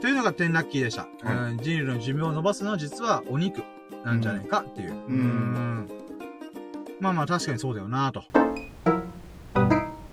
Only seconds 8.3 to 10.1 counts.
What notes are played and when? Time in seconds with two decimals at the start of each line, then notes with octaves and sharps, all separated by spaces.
8.34 A#3 C#4 D#4 E4 A4 C5
8.57 D#7
8.86 F3 F#3 E4 A#4
9.55 A1 G2 B2 G3 B4 D#6
9.70 D#4 E4 C7 D7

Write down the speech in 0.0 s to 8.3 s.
というのが10ラッキーでした。はい、人類の寿命を伸ばすのは実はお肉なんじゃないかっていう。うん。うんまあまあ確かにそうだよなと。